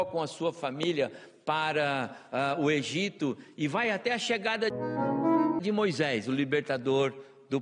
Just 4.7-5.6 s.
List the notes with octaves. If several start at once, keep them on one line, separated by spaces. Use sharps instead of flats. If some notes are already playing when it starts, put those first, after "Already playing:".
Already playing: B2 G#3 B3
D#4
C#3 F3 A#3 C#4
E4
D#4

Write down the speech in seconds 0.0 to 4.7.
com a sua família para uh, o Egito, e vai até a chegada